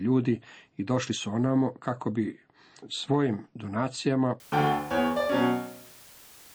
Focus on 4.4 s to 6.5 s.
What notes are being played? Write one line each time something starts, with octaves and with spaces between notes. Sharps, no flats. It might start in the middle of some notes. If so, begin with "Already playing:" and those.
D2 D3 G5
E2 C#5
D5
B2 F#3 C#4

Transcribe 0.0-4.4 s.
ljudi i došli su onamo kako bi svojim donacijama